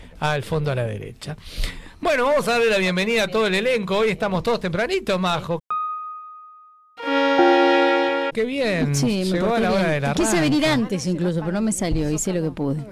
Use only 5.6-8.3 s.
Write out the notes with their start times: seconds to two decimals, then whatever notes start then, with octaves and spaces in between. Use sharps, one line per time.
5.70 D#6
7.02 C#4 A#4
7.38 F4 G5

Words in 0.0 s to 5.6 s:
al fondo a la derecha. Bueno, vamos a darle la bienvenida a todo el elenco. Hoy estamos todos tempranitos, Majo.